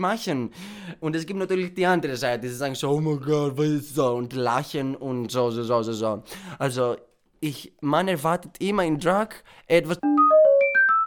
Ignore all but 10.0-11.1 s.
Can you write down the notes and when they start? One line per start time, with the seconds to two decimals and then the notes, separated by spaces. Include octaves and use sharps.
10.03 D4
10.18 D#6
10.31 D#5
10.45 C#5
10.61 D7
10.75 G6
10.89 E6